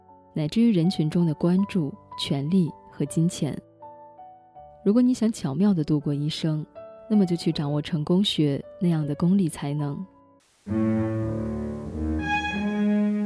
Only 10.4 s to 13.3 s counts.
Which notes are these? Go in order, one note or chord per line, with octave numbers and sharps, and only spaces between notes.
A2
D2
D#2
G#5
G#3